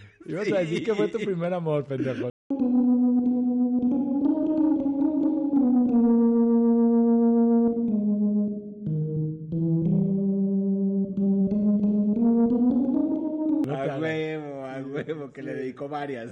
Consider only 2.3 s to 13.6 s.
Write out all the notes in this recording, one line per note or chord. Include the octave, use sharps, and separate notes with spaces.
C#4
B3
B3
B3
C#4
D#4
D#4
C#4
C#4
D#4
C#4
B3
A#3
G#3
D#3
E3
G3
G3
G#3
G#3
A#3
B3
C#4
C#4
D#4
D#4
C#4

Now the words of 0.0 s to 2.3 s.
Ibas a decir que fue tu primer amor, pendejo.